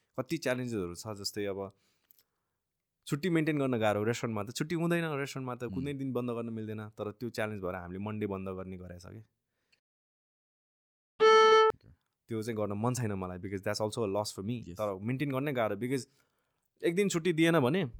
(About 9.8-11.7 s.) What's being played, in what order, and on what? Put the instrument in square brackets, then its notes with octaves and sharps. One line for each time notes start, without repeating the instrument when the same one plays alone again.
[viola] A4